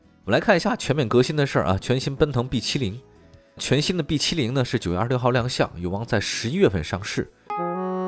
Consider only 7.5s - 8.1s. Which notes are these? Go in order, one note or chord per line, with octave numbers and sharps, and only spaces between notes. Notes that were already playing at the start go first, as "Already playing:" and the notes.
Already playing: G#4
F3
F#3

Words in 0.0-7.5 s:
我们来看一下全面革新的事儿啊，全新奔腾 B70，全新的 B70 呢是九月二十六号亮相，有望在十一月份上市。